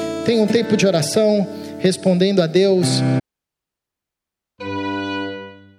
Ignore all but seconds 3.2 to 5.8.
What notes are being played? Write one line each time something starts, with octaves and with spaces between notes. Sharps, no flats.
G2 B4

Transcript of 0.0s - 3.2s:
Tenha um tempo de oração, respondendo a Deus